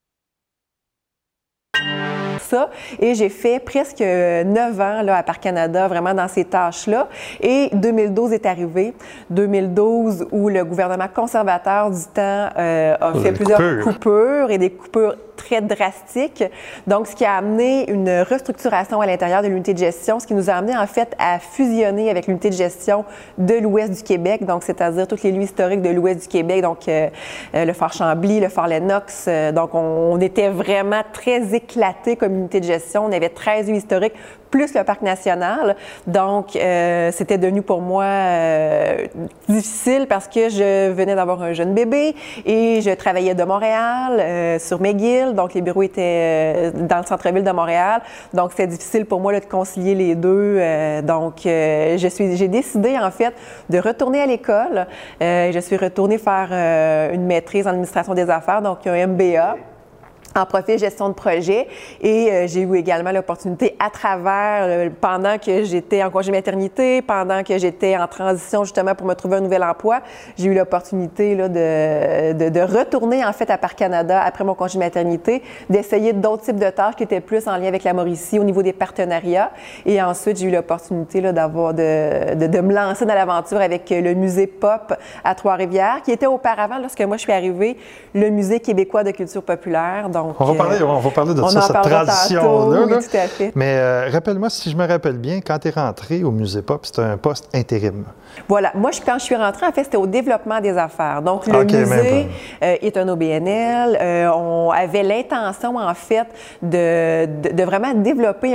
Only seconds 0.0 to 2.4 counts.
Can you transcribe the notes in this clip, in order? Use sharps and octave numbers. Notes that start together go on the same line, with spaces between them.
D3 G3 G6 A#6 F7